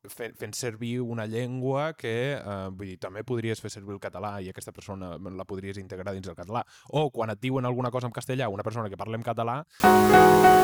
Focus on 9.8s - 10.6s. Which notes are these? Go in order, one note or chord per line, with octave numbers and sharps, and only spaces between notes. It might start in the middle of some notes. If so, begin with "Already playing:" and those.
G#2 F#4
G#4
E3 F#4
F#4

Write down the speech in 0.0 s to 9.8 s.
fent, fent servir una llengua que eh, vull dir, també podries fer servir el català i aquesta persona la podries integrar dins el català. O quan et diuen alguna cosa en castellà, una persona que parla en català